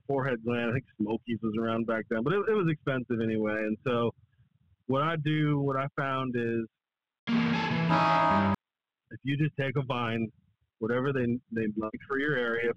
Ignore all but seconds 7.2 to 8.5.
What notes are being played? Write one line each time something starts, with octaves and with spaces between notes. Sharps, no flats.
E3 A#3
G#4 A4
E3
D#3 C#4 D#4 E4 G#4
G2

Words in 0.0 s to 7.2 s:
forehead gland. I think Smokies was around back then, but it, it was expensive anyway. And so, what I do, what I found is,